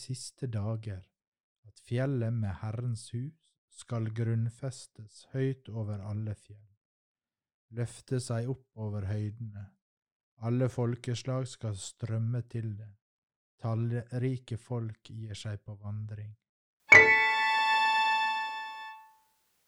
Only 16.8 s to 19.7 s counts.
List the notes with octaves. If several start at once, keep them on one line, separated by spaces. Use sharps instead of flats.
A5 C#6 A6 B6 C#7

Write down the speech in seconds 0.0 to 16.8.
siste dager at fjellet med Herrens hus skal grunnfestes høyt over alle fjell, løfte seg opp over høydene, alle folkeslag skal strømme til det, tallrike folk gir seg på vandring.